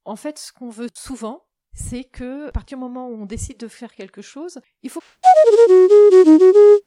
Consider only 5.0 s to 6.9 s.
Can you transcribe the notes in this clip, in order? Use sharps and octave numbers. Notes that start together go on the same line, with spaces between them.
F#5
D#5
A#4
G#4
A#4
F#4
G#4
F#4
D#4
F#4
G#4